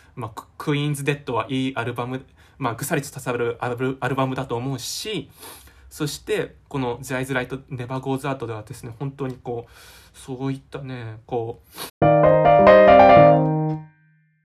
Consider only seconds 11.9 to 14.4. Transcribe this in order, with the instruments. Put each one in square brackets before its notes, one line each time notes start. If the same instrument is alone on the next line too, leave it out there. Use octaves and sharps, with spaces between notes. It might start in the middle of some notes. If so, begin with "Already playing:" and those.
[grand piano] D#3 D5 F5
C5 D#5
D#4
D5 F5
G3
C5 D#5
C4 D5 F5
G5
D5 F5
D#3